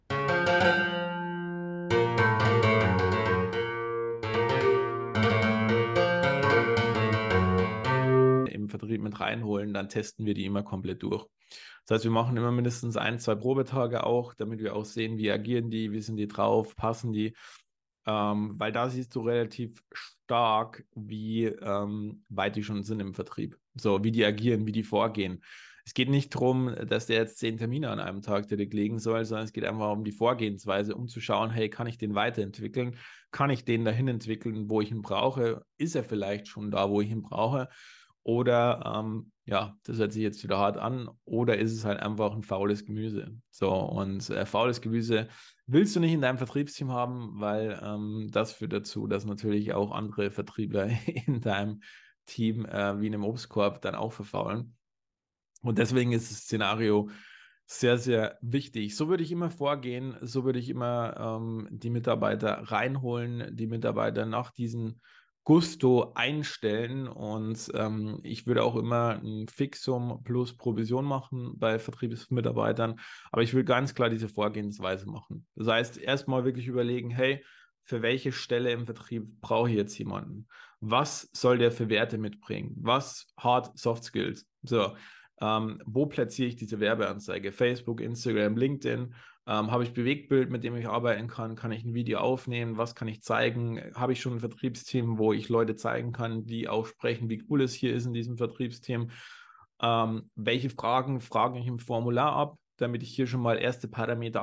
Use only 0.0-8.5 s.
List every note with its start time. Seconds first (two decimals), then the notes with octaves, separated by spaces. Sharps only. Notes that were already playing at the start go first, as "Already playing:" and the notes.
0.10 C#3
0.28 F3
0.46 F3
0.60 F#3
0.65 F3
1.91 A#2
2.18 A2
2.40 C3
2.45 A#2
2.63 A2
2.81 F#2
2.99 F#2
3.12 A2
3.26 F#2
3.53 A#2
4.23 A2
4.34 A#2
4.49 C3
4.61 A#2
5.15 A2
5.23 A#2
5.30 A2
5.42 A2
5.69 A#2
5.96 F3
6.23 C#3
6.43 A2
6.50 A#2
6.77 A#2
6.95 A2
7.13 A2
7.30 F#2
7.58 A2
7.84 C3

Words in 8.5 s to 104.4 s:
im Vertrieb mit reinholen, dann testen wir die immer komplett durch. Das heißt, wir machen immer mindestens ein, zwei Probetage auch, damit wir auch sehen, wie agieren die, wie sind die drauf, passen die. Ähm, weil da siehst du relativ stark, wie ähm, weit die schon sind im Vertrieb. So, wie die agieren, wie die vorgehen. Es geht nicht darum, dass der jetzt zehn Termine an einem Tag direkt legen soll, sondern es geht einfach um die Vorgehensweise, um zu schauen, hey, kann ich den weiterentwickeln? Kann ich den dahin entwickeln, wo ich ihn brauche? Ist er vielleicht schon da, wo ich ihn brauche? Oder ähm, ja, das hört sich jetzt wieder hart an, oder ist es halt einfach ein faules Gemüse? So, und äh, faules Gemüse willst du nicht in deinem Vertriebsteam haben, weil ähm, das führt dazu, dass natürlich auch andere Vertriebler in deinem Team äh, wie in einem Obstkorb dann auch verfaulen. Und deswegen ist das Szenario sehr, sehr wichtig. So würde ich immer vorgehen, so würde ich immer ähm, die Mitarbeiter reinholen, die Mitarbeiter nach diesen Gusto einstellen und ähm, ich würde auch immer ein Fixum plus Provision machen bei Vertriebsmitarbeitern, aber ich will ganz klar diese Vorgehensweise machen. Das heißt, erstmal wirklich überlegen, hey, für welche Stelle im Vertrieb brauche ich jetzt jemanden? Was soll der für Werte mitbringen? Was Hard Soft Skills? So, ähm, wo platziere ich diese Werbeanzeige? Facebook, Instagram, LinkedIn. Ähm, habe ich Bewegtbild, mit dem ich arbeiten kann? Kann ich ein Video aufnehmen? Was kann ich zeigen? Habe ich schon ein Vertriebsteam, wo ich Leute zeigen kann, die auch sprechen, wie cool es hier ist in diesem Vertriebsteam? Ähm, welche Fragen frage ich im Formular ab, damit ich hier schon mal erste Parameter